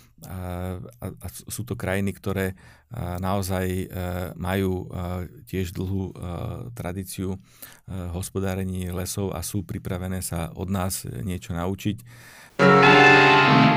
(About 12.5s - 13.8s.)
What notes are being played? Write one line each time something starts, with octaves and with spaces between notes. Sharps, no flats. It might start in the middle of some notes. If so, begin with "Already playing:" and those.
C#3 F#3 A#4 E6
D4 F4 G4 G#4 F#5 A5
C3 D#3 A3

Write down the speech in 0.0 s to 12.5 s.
A, sú to krajiny, ktoré naozaj e, majú tiež dlhú e, tradíciu e, hospodárení lesov a sú pripravené sa od nás niečo naučiť.